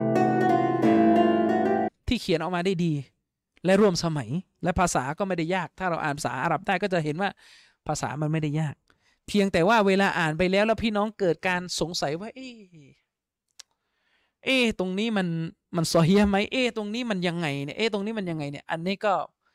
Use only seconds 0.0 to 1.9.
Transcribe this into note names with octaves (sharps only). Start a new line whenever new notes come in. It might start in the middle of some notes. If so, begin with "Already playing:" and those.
Already playing: C3 E3 A3
F#4
F#4
F4
G2 E3 A3 E4
F4
F#4
G4